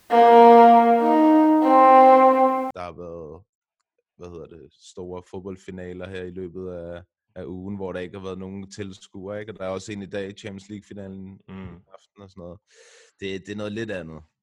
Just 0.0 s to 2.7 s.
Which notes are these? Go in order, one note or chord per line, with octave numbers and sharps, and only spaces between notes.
A#3
D#4
C4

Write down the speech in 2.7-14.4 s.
Der har været, hvad hedder det, store fodboldfinaler her i løbet af, af ugen, hvor der ikke har været nogen tilskuere, ikke? Og der er også en i dag, Champions League-finalen Mm. i aften og sådan noget. Det, det er noget lidt andet.